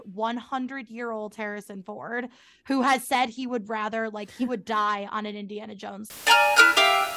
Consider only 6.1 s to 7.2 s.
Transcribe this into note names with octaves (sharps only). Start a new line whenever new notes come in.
D5 G#5 A#5 F6
E4 A#4 F6 F#6
G4 E5 F5 G5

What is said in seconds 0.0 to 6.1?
100 year old Harrison Ford, who has said he would rather like he would die on an Indiana Jones